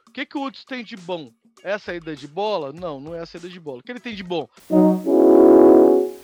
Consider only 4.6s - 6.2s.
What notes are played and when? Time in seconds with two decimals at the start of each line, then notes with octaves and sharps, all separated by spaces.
4.71 F#3 D#4 D#5
5.07 B3 C#4 D#4 E4 F#4 G#4